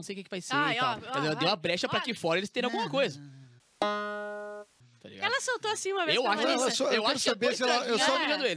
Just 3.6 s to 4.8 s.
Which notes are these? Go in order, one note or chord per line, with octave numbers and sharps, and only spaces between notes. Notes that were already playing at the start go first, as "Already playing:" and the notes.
G#3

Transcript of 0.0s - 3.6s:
sei o que, que vai ser Ai, e tal. ó, ó, Ela deu ó, uma brecha pra que fora eles terem alguma coisa.